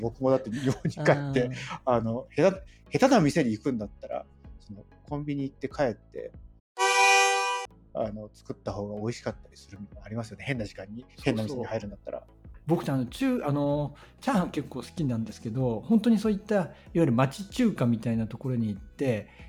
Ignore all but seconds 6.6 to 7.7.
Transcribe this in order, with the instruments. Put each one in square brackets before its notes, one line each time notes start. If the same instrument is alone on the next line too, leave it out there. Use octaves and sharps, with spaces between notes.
[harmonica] G4 B4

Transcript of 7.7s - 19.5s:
あの作った方が美味しかったりするのありますよね。変な時間に、変な店に入るんだったら。僕あの中あのチャーハン結構好きなんですけど本当にそういったいわゆる町中華みたいなところに行って